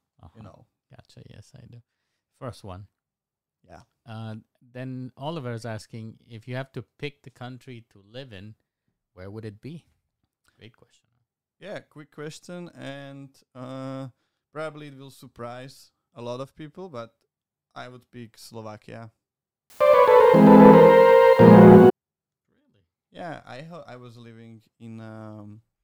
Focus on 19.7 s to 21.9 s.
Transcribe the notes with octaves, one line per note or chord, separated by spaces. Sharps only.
C5 D5
B4 C#5
A4 B4
A#4 C5
E3 G#3 C4
A4 B4
A4 B4
A#4 C5
A#2 F3 G#3 B3 A#4 C5
F#4
F#4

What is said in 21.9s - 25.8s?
Really? Yeah, I ho- I was living in um,